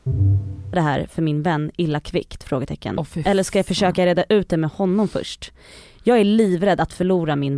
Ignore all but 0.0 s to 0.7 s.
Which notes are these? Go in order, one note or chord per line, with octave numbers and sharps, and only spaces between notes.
C3
F2
G2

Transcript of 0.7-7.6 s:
det här för min vän illa kvickt? Frågetecken. Fy Eller ska jag försöka reda ut det med honom först? Jag är livrädd att förlora min